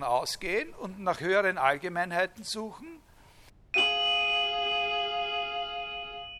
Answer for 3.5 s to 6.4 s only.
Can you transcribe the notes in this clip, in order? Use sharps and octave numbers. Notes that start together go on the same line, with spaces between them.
G#4 F5 D#7 F#7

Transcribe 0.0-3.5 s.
ausgehen und nach höheren Allgemeinheiten suchen,